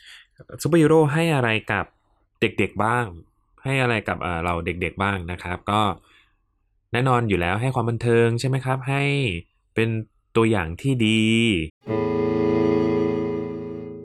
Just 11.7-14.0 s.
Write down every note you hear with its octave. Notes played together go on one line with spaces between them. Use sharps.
E2 A2 G#4